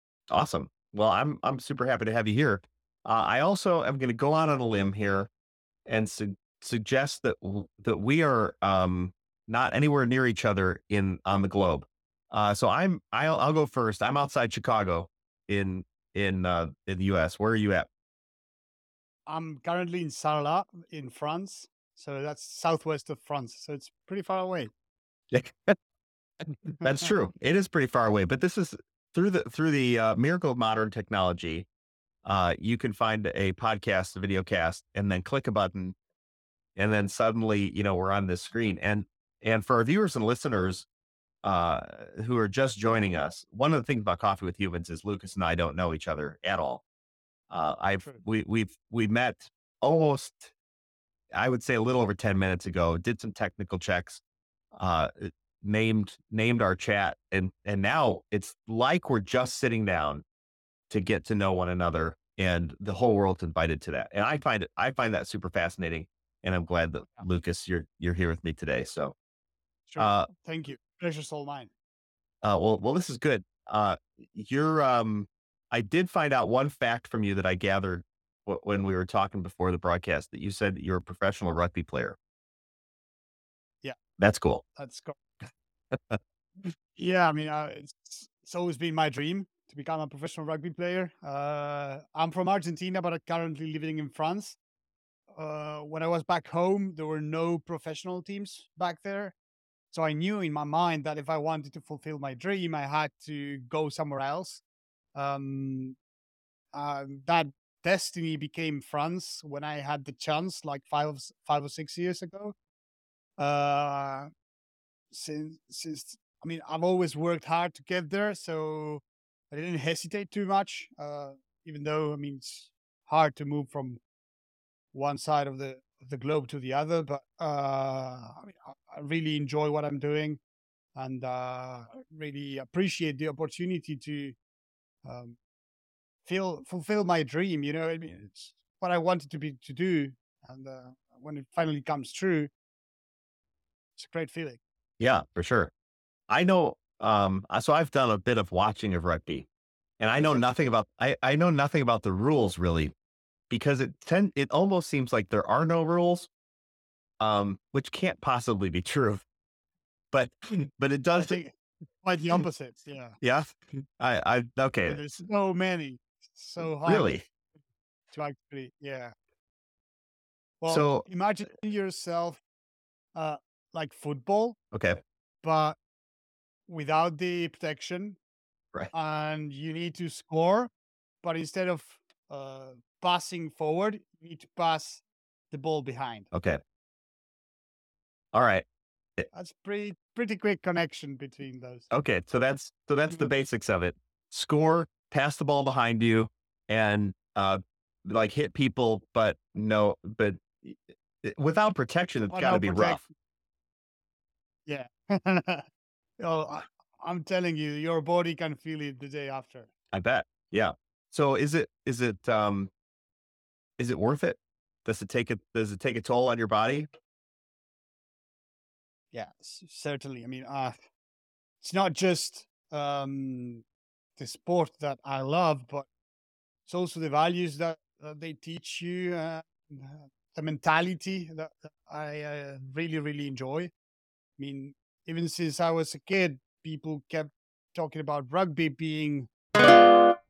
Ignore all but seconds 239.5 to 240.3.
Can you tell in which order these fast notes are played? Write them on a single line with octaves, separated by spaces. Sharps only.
G#3 B3 D5 F4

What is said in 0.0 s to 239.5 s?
Awesome. Well, I'm I'm super happy to have you here. Uh, I also am going to go out on a limb here and su- suggest that w- that we are um, not anywhere near each other in on the globe. Uh, so I'm I'll, I'll go first. I'm outside Chicago in in uh, in the U.S. Where are you at? I'm currently in Sarlat in France, so that's southwest of France. So it's pretty far away. That's true. It is pretty far away, but this is through the through the uh, miracle of modern technology. Uh, you can find a podcast, a video cast, and then click a button, and then suddenly, you know, we're on this screen. And and for our viewers and listeners uh, who are just joining us, one of the things about Coffee with Humans is Lucas and I don't know each other at all. Uh, I've we we've we met almost, I would say, a little over ten minutes ago. Did some technical checks. Uh, named named our chat and and now it's like we're just sitting down to get to know one another and the whole world's invited to that and i find it i find that super fascinating and i'm glad that Yeah. lucas you're you're here with me today so Sure. uh Thank you. Pleasure's all mine. uh well well this is good uh you're um i did find out one fact from you that i gathered wh- when we were talking before the broadcast that you said that you're a professional rugby player Yeah. that's cool That's correct. yeah, I mean, uh, it's, it's always been my dream to become a professional rugby player. Uh, I'm from Argentina, but I'm currently living in France. Uh, when I was back home, there were no professional teams back there. So I knew in my mind that if I wanted to fulfill my dream, I had to go somewhere else. Um, uh, that destiny became France when I had the chance, like five, five or six years ago. Uh, since since I mean I've always worked hard to get there, so I didn't hesitate too much. Uh, even though I mean it's hard to move from one side of the of the globe to the other, but uh, I mean I, really enjoy what I'm doing, and uh, really appreciate the opportunity to um, feel fulfill my dream. You know, I mean it's what I wanted to be to do, and uh, when it finally comes true, it's a great feeling. Yeah, for sure. I know. Um, uh, so I've done a bit of watching of rugby, and I know nothing about. I I know nothing about the rules really, because it tend it almost seems like there are no rules, um, which can't possibly be true. But but it does. think quite the opposite. Yeah. Yeah. I I okay. There's so many, so hard Really. to actually, yeah. Well, So imagine yourself, uh, like football, okay. but without the protection, Right. and you need to score, but instead of uh passing forward, you need to pass the ball behind. Okay. All right. That's pretty pretty quick connection between those. Okay. So that's so that's the Mhm. basics of it. Score, pass the ball behind you, and uh, like hit people, but no, but i- i- without protection, it's got to be rough. Yeah. oh, I, I'm telling you, your body can feel it the day after. I bet. Yeah. So is it is it um is it worth it? Does it take it does it take a toll on your body? Yeah, certainly. I mean, uh, it's not just um, the sport that I love, but it's also the values that, that they teach you, uh, the mentality that, that I uh, really, really enjoy. I mean, even since I was a kid, people kept talking about rugby being